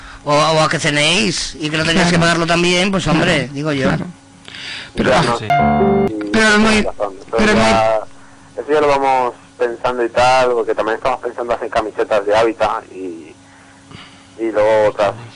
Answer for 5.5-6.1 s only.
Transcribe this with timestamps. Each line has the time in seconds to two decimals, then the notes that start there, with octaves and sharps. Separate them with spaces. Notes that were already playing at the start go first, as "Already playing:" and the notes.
Already playing: D3 F5
5.59 D2
5.80 G3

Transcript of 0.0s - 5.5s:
o, o a que cenéis y que no tengáis Claro. que pagarlo también, pues hombre, Claro, digo yo. claro. Pero- no, sí.